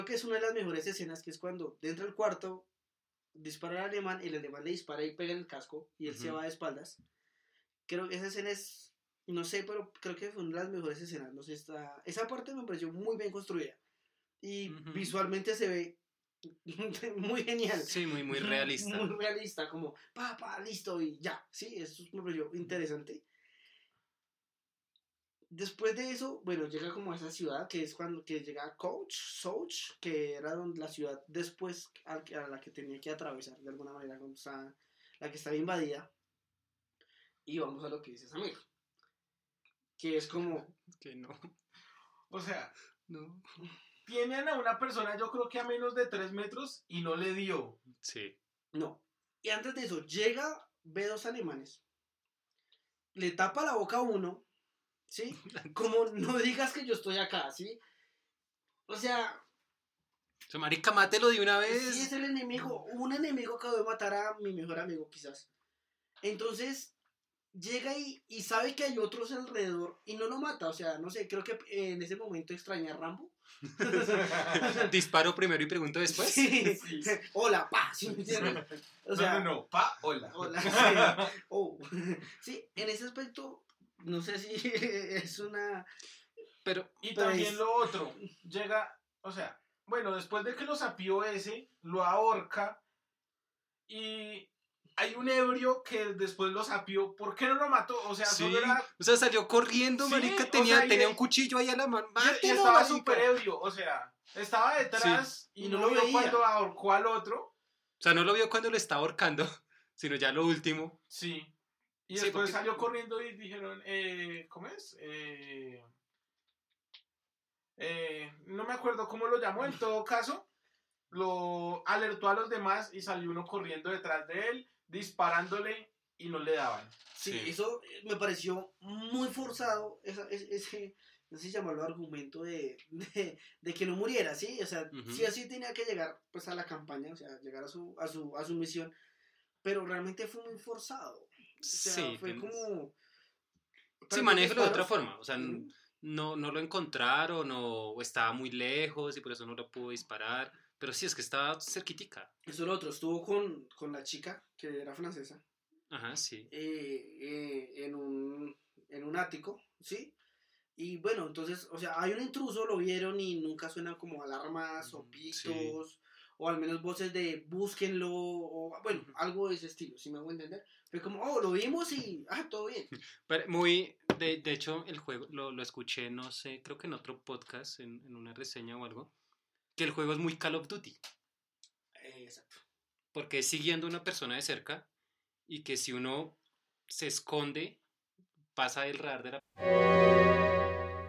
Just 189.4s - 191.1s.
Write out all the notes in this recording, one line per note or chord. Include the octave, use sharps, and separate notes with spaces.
F2 F#4 G4 B4 C#5 D#5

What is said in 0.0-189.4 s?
que es una de las mejores escenas, que es cuando dentro del cuarto dispara al alemán, el alemán le dispara y pega en el casco y él se Ujú. va de espaldas. Creo que esa escena es, no sé, pero creo que fue una de las mejores escenas. No sé, está, esa parte me pareció muy bien construida. Y visualmente se ve muy genial. Sí, muy, muy realista. Muy realista, como, pa, pa, listo y ya. Sí, eso me pareció interesante. Después de eso, bueno, llega como a esa ciudad que es cuando que llega Coach, Soch, que era donde la ciudad después a, la que tenía que atravesar de alguna manera, cuando estaba- la que estaba invadida. Y vamos a lo que dice Samir. Que es como, Que no, O sea, no. tienen a una persona, yo creo que a menos de 3 metros y no le dio. Sí. no. Y antes de eso, llega, ve dos alemanes, le tapa la boca a uno, ¿sí? Como no digas que yo estoy acá, ¿sí? O sea, O sea, marica, mátelo de una vez. si es el enemigo, un enemigo acabó de matar a mi mejor amigo, quizás. Entonces, llega y, y sabe que hay otros alrededor y no lo mata. O sea, no sé, creo que eh, en ese momento extraña a Rambo. Disparo primero y pregunto después. Sí. Sí. Hola, pa. ¿sí me entiendes? O sea, no, no, no, pa, hola. Hola. Sí. Oh. Sí, en ese aspecto, no sé si es una. Pero, Y Pues- también lo otro, llega, o sea, bueno, después de que lo sapió ese, lo ahorca y hay un ebrio que después lo sapió. ¿Por qué no lo mató? O sea, sí. solo era... O sea, salió corriendo, Sí, marica. o Tenía, sea, tenía un cuchillo ahí a la mano. y- estaba súper ebrio, o sea, estaba detrás y, Y no no lo vio veía. cuando ahorcó al otro. O sea, no lo vio cuando lo estaba ahorcando, sino ya lo último. Sí. Y después porque- salió corriendo y dijeron, eh, ¿cómo es? Eh, eh, no me acuerdo cómo lo llamó, en todo caso, lo alertó a los demás y salió uno corriendo detrás de él, disparándole y no le daban. Sí, Sí. eso eh, me pareció muy forzado. Esa, es- ese, no sé si llamarlo argumento de, de, de que no muriera, ¿sí? O sea, Ujú. sí o sí tenía que llegar pues, a la campaña, o sea, llegar a su, a su, a su misión. Pero realmente fue muy forzado. O sea, sí, fue tienes- como. Sí, manéjalo de otra forma. O sea, no, no lo encontraron o estaba muy lejos y por eso no lo pudo disparar. Pero sí, es que estaba cerquitica. Eso es lo otro. Estuvo con, con la chica, que era francesa, Ajá, sí. eh, eh, en, un, en un ático, ¿sí? Y bueno, entonces, o sea, hay un intruso, lo vieron y nunca suenan como alarmas o pitos, o al menos voces de búsquenlo, o bueno, algo de ese estilo, si me hago entender. Fue como, oh, lo vimos y, ah, todo bien. Pero muy, de, de hecho, el juego lo, lo escuché, no sé, creo que en otro podcast, en, en una reseña o algo, que el juego es muy Call of Duty, exacto. porque es siguiendo a una persona de cerca y que si uno se esconde, pasa el radar de la